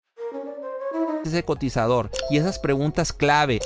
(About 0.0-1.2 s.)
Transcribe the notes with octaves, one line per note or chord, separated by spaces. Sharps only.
A#4
C#4
D5
C5
C#5
E4
D#4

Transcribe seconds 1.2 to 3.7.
ese cotizador y esas preguntas clave